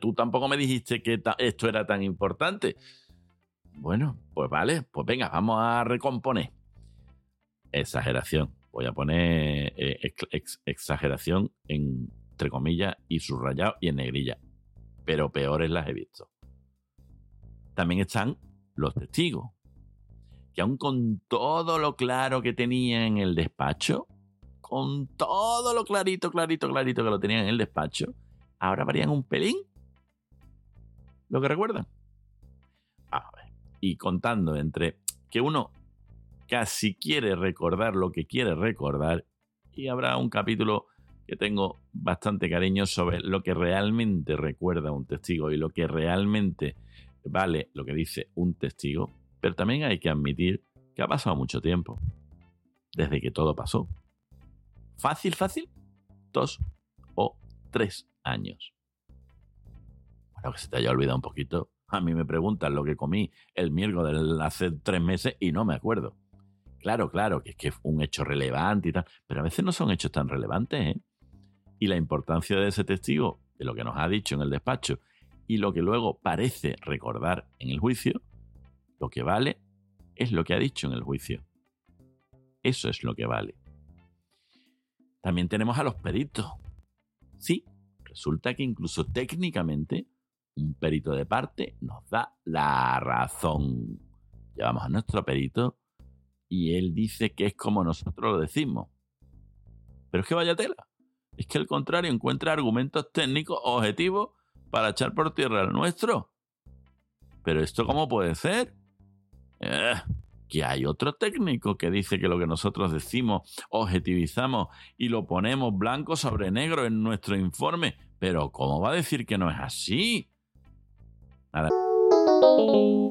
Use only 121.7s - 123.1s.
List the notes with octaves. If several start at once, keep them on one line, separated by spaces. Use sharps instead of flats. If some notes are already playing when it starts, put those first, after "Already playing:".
Already playing: F#4 A4
E4 G#4
D#4 F#4
C4 D#4
A3 C#4
C#4
G#3 C4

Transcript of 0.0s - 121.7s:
tú tampoco me dijiste que esto era tan importante. Bueno, pues vale, pues venga, vamos a recomponer. Exageración voy a poner eh, exageración entre comillas y subrayado y en negrilla. Pero peores las he visto. También están los testigos, que aún con todo lo claro que tenían en el despacho, con todo lo clarito, clarito, clarito que lo tenían en el despacho, ahora varían un pelín. ¿Lo que recuerdan? A ver. Y contando entre que uno casi quiere recordar lo que quiere recordar y habrá un capítulo que tengo bastante cariño sobre lo que realmente recuerda un testigo y lo que realmente vale lo que dice un testigo, pero también hay que admitir que ha pasado mucho tiempo desde que todo pasó. Fácil, fácil, dos o tres años. Bueno, que se te haya olvidado un poquito. A mí me preguntan lo que comí el miércoles hace tres meses y no me acuerdo. Claro, claro, que es que es un hecho relevante y tal, pero a veces no son hechos tan relevantes, ¿eh? Y la importancia de ese testigo, de lo que nos ha dicho en el despacho, y lo que luego parece recordar en el juicio, lo que vale es lo que ha dicho en el juicio. Eso es lo que vale. También tenemos a los peritos. Sí, resulta que incluso técnicamente un perito de parte nos da la razón. Llevamos a nuestro perito y él dice que es como nosotros lo decimos. Pero es que vaya tela. Es que al contrario encuentra argumentos técnicos objetivos para echar por tierra el nuestro. Pero esto cómo puede ser? Eh, que hay otro técnico que dice que lo que nosotros decimos objetivizamos y lo ponemos blanco sobre negro en nuestro informe. Pero ¿cómo va a decir que no es así? Nada,